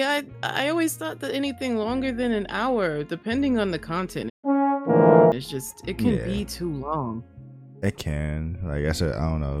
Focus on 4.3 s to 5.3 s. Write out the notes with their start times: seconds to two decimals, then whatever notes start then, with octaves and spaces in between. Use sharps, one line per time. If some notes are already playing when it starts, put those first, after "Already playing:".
4.46 C#4
4.87 A2 D3 E3 F3 G#3 A#3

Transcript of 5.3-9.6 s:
is just it can Yeah. be too long. It can. Like I said, I don't know.